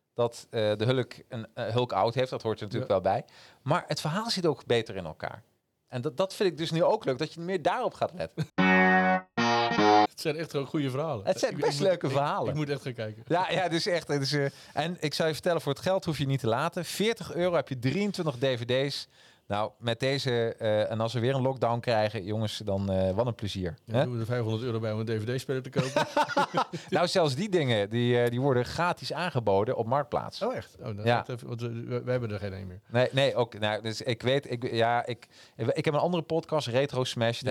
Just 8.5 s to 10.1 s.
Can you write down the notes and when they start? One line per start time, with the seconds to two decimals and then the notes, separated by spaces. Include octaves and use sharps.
8.58 F#2 F#3
9.38 A#2 A#3
9.71 A#3
9.78 G#2 G#3